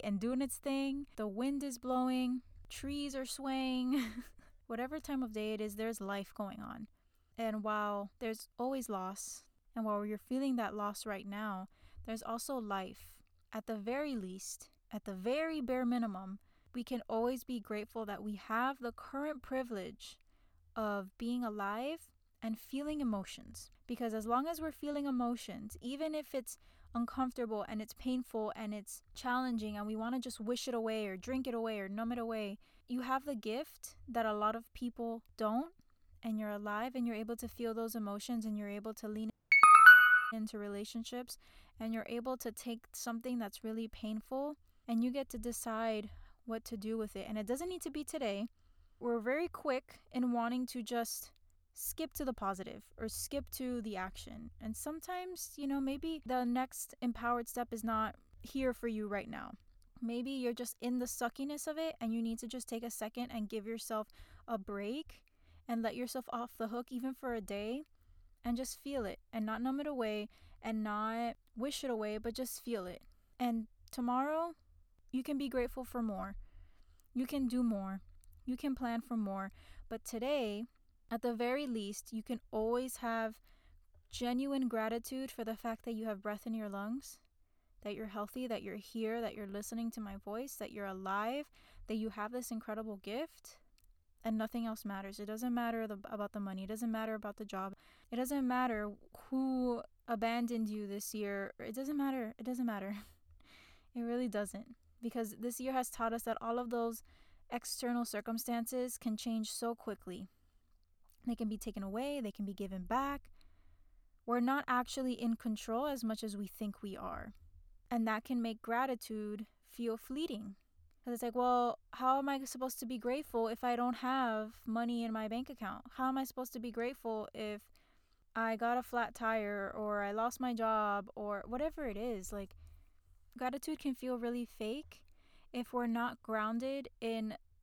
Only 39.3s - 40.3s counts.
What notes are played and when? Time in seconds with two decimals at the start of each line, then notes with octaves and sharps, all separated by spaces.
39.52 C#7
39.63 D#6
39.75 E6
39.86 F#6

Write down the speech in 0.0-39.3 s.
and doing its thing. The wind is blowing, trees are swaying. whatever time of day it is, there's life going on. And while there's always loss, and while you're feeling that loss right now, there's also life. At the very least, at the very bare minimum, we can always be grateful that we have the current privilege of being alive and feeling emotions. Because as long as we're feeling emotions, even if it's uncomfortable and it's painful and it's challenging and we want to just wish it away or drink it away or numb it away, you have the gift that a lot of people don't. And you're alive and you're able to feel those emotions and you're able to lean